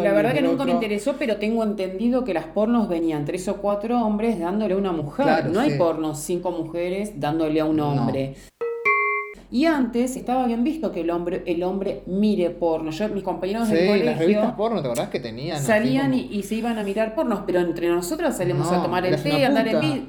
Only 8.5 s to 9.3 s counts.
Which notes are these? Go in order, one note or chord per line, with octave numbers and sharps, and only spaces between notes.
A#4
G#4 C#6 C7 D7